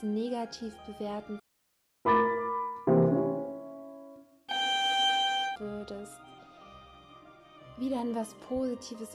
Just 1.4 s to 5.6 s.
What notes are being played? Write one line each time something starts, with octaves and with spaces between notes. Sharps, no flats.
A#4 B5 D6 A6
C3 E3 A#3 C4 G4
C#4 E4
G5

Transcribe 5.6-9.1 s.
würdest, wieder in was Positives